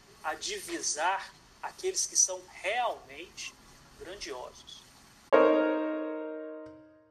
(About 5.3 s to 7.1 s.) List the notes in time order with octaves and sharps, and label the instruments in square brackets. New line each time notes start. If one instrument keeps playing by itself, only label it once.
[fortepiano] D#4 A#4 C5 C#5